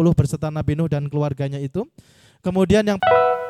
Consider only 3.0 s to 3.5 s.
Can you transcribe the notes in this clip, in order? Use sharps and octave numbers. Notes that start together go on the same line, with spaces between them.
B4 E5 F#5 E6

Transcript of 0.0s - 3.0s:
berserta Nabi Nuh dan keluarganya itu. Kemudian yang